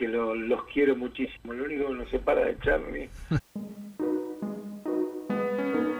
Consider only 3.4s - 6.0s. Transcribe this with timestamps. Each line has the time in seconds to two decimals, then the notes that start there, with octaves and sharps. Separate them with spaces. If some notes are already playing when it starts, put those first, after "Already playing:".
3.56 G#3
4.00 D#4 F#4 B4
4.42 G#3
4.86 D#4 F#4 B4
5.30 G#3 B3
5.58 C#4
5.73 B3 D#4 A#4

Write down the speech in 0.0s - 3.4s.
que los quiero muchísimo. Lo único que nos separa de Charlie